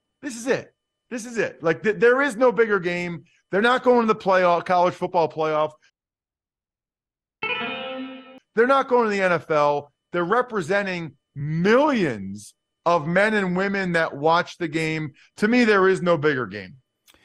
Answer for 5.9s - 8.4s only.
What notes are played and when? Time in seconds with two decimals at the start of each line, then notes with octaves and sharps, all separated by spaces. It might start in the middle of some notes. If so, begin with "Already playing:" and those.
7.43 A4
7.49 B4
7.55 A4
7.61 A#3
7.67 C4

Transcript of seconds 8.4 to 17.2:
They're not going to the NFL. They're representing millions of men and women that watch the game. To me, there is no bigger game.